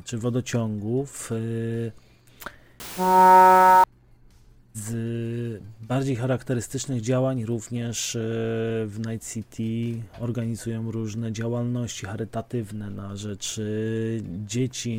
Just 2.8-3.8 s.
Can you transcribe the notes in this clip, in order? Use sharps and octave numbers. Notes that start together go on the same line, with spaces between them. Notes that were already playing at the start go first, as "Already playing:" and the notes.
F#3